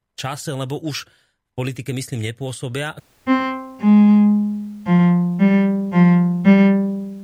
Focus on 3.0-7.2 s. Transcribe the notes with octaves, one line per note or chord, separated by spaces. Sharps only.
C4
G#3
F3
G3
F3
G3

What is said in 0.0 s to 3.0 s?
čase, lebo už v politike, myslím, nepôsobia.